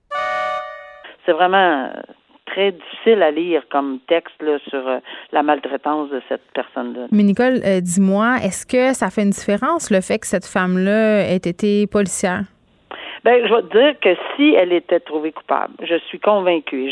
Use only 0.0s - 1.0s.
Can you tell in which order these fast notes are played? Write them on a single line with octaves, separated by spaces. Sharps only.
D5 F#5 D#5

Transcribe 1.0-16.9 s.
c'est, vraiment euh, très difficile à lire comme texte là, sur la maltraitance de cette personne-là. Mais Nicole, dis-moi, est-ce que ça fait une différence le fait que cette femme-là ait été policière? Ben, je vais te dire que si elle était trouvée coupable, je suis convaincue, et